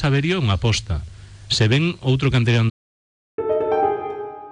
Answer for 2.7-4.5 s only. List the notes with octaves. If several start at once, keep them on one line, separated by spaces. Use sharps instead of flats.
A4
D#5
A4
G5
G#4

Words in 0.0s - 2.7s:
Saberio é unha aposta. Se ven outro canterano